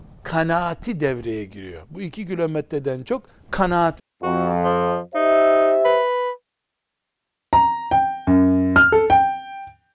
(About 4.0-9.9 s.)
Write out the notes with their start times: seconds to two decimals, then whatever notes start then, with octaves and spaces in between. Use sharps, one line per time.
4.23 F2 F#4
4.64 F3
5.15 D#4 G4 C5 E5
5.85 B4
7.53 A#5
7.91 G5
8.27 F#2
8.76 F6
8.92 A4
9.10 G5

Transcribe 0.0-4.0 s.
kanaati devreye giriyor. Bu iki kilometreden çok kanaat